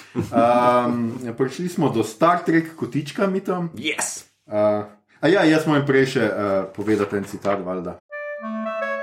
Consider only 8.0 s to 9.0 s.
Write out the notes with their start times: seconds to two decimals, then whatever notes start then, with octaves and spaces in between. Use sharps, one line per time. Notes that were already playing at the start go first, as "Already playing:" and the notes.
8.12 D5
8.41 A3
8.66 E5
8.82 C#5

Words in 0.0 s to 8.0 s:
Um, prišli smo do Star Trek kotička, mi tam. Yes! Uh, a ja, jaz moram prej še uh, povedati en citat, valjda.